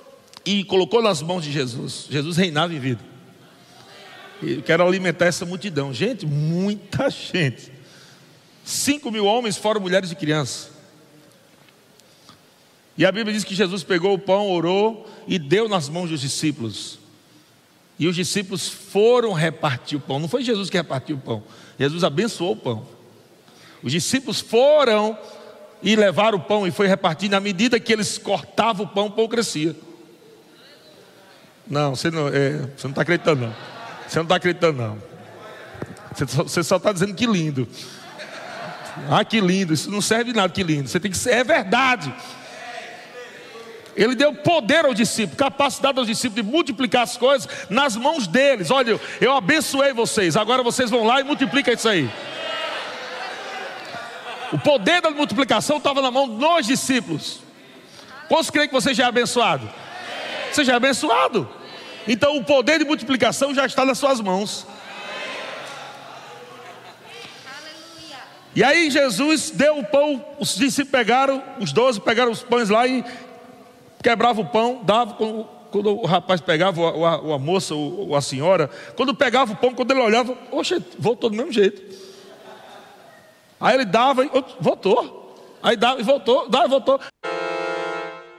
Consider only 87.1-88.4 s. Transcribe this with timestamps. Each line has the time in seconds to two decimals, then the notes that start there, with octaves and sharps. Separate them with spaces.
87.24 E3 F3 A4 A#4 C5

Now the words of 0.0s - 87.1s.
e colocou nas mãos de Jesus. Jesus reinava em vida. Eu quero alimentar essa multidão. Gente, muita gente. Cinco mil homens, fora mulheres e crianças. E a Bíblia diz que Jesus pegou o pão, orou e deu nas mãos dos discípulos. E os discípulos foram repartir o pão. Não foi Jesus que repartiu o pão. Jesus abençoou o pão. Os discípulos foram e levaram o pão e foi repartido. Na medida que eles cortavam o pão, o pão crescia. Não, você não é, está acreditando, não. Você não está acreditando, não. Você só está dizendo que lindo. Ah, que lindo. Isso não serve nada, que lindo. Você tem que ser, é verdade. Ele deu poder ao discípulo, capacidade aos discípulos de multiplicar as coisas nas mãos deles. Olha, eu abençoei vocês, agora vocês vão lá e multiplicam isso aí. O poder da multiplicação estava na mão dos discípulos. Quantos creem que você já é abençoado? Você já é abençoado. Então o poder de multiplicação já está nas suas mãos. E aí Jesus deu o pão, os discípulos pegaram, os doze pegaram os pães lá e quebrava o pão, dava quando, quando o rapaz pegava, ou a, ou a moça, ou, ou, a senhora, quando pegava o pão, quando ele olhava, oxe, voltou do mesmo jeito. Aí ele dava e voltou. Aí dava e voltou, dava e voltou.